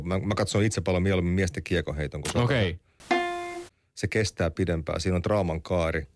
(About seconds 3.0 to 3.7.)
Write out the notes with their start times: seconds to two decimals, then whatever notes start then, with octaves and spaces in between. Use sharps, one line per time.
3.11 F4